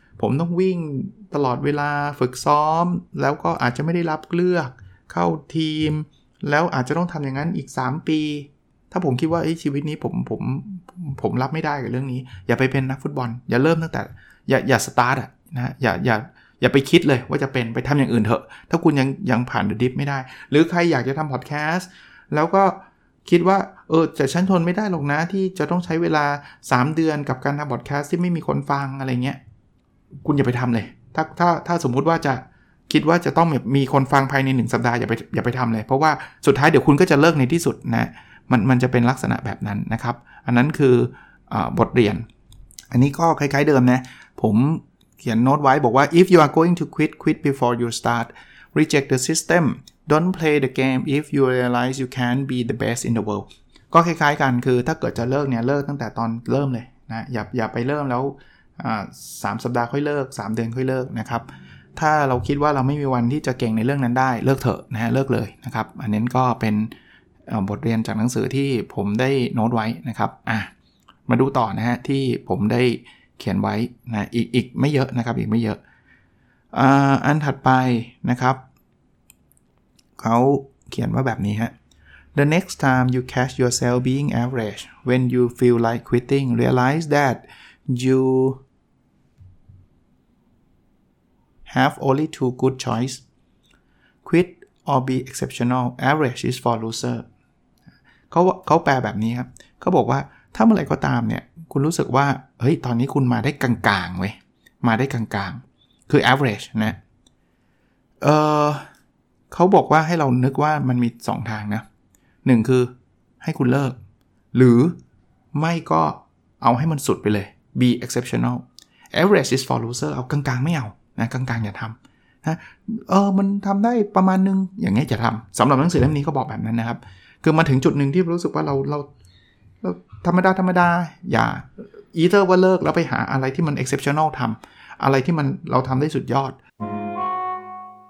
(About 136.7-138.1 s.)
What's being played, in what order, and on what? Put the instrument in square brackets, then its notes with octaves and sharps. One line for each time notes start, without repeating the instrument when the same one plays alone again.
[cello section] G#2 [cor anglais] F4
[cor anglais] F#4